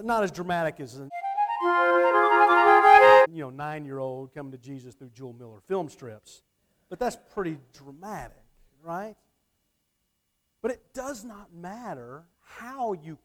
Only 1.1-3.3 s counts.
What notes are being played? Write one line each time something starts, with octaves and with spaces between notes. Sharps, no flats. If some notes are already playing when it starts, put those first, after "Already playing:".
F5
G5
G#5
A#5
F4 C6
C5
F4
A#5
G#4 C6
D6
F4 A#5
G#5
F4 D6
A#5
G#4 G5
G#4 G5
G#5
C5 A#5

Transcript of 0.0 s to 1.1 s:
not as dramatic as a